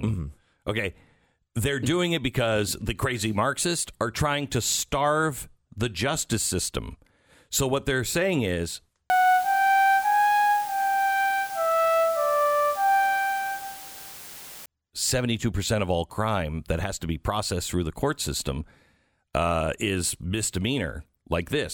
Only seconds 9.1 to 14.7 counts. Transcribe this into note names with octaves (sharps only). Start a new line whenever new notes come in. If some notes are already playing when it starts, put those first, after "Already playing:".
Already playing: F#5
G5
G#5
G5
E5
D5
G5